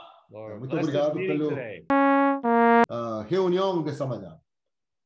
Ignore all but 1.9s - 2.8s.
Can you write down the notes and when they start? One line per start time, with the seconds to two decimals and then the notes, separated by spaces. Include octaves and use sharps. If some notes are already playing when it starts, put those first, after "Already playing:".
Already playing: C#4
2.45 A#3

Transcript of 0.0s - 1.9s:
Lord, Muito bless this obrigado meeting pelo today.